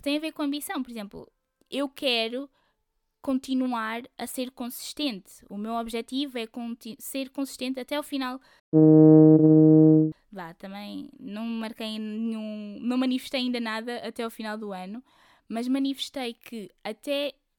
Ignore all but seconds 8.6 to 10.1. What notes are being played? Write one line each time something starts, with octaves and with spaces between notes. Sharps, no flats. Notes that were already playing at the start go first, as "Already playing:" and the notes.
D#3
D#3